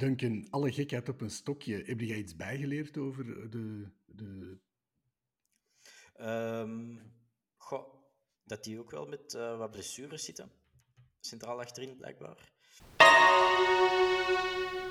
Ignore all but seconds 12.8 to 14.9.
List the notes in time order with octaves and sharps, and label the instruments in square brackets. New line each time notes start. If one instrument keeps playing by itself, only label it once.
[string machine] F#4 [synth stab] C#5 A#6 [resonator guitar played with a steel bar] D#5 [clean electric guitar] A5 A#5 C6